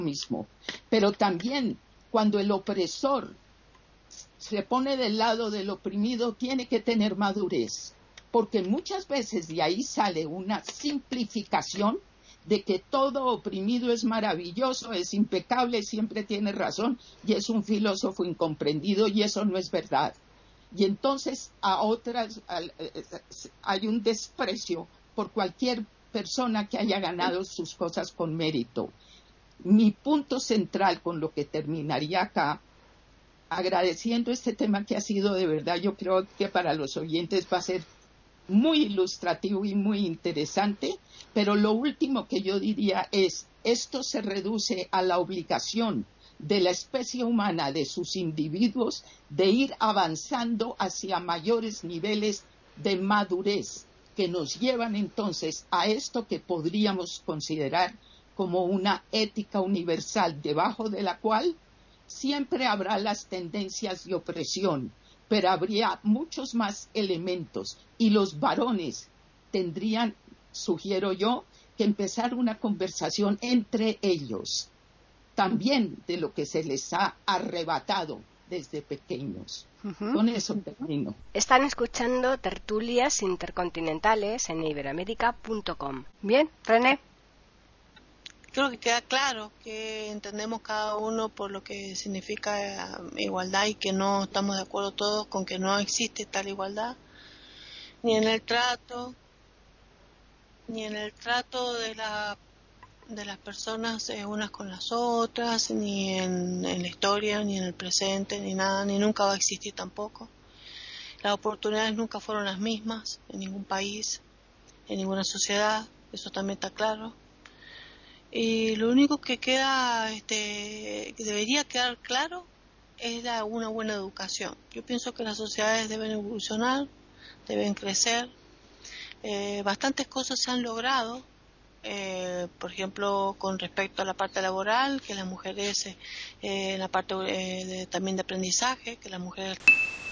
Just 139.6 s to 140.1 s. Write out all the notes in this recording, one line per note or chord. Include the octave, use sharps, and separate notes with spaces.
E7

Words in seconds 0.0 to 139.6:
mismo. Pero también cuando el opresor se pone del lado del oprimido, tiene que tener madurez. porque muchas veces de ahí sale una simplificación de que todo oprimido es maravilloso, es impecable, siempre tiene razón y es un filósofo incomprendido y eso no es verdad. Y entonces a otras eh, hay un desprecio por cualquier persona que haya ganado sus cosas con mérito. Mi punto central con lo que terminaría acá, agradeciendo este tema que ha sido de verdad, yo creo que para los oyentes va a ser muy ilustrativo y muy interesante, pero lo último que yo diría es, esto se reduce a la obligación de la especie humana, de sus individuos, de ir avanzando hacia mayores niveles de madurez que nos llevan entonces a esto que podríamos considerar como una ética universal, debajo de la cual siempre habrá las tendencias de opresión, pero habría muchos más elementos y los varones tendrían, sugiero yo, que empezar una conversación entre ellos, también de lo que se les ha arrebatado desde pequeños. Con eso termino. Están escuchando tertulias intercontinentales en iberoamérica.com. Bien, René creo que queda claro que entendemos cada uno por lo que significa eh, igualdad y que no estamos de acuerdo todos con que no existe tal igualdad, ni en el trato, ni en el trato de, la, de las personas eh, unas con las otras, ni en, en la historia, ni en el presente, ni nada, ni nunca va a existir tampoco. Las oportunidades nunca fueron las mismas en ningún país, en ninguna sociedad, eso también está claro y lo único que queda, este, que debería quedar claro es la, una buena educación. Yo pienso que las sociedades deben evolucionar, deben crecer. Eh, bastantes cosas se han logrado eh, por ejemplo, con respecto a la parte laboral, que las mujeres, eh, en la parte eh, también de aprendizaje, que las mujeres